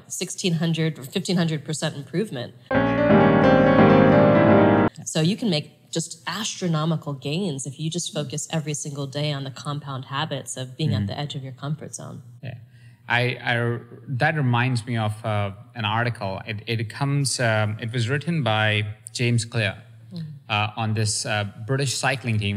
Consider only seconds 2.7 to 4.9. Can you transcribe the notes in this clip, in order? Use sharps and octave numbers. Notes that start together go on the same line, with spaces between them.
C4
A#1 C#4
D4
G#2 D#3 G3 A#3
C#4
A#1 C4
C#4
G#2 D#3 G3 A#3
C4
A#1 D4
E4
G#2 D#3 G3 A#3
D#4